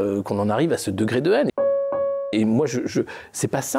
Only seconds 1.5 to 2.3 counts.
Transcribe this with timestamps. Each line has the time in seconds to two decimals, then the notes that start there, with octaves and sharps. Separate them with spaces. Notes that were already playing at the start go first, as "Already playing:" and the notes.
1.58 C#5
1.92 C#5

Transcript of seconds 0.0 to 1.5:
qu'on en arrive à ce degré de haine.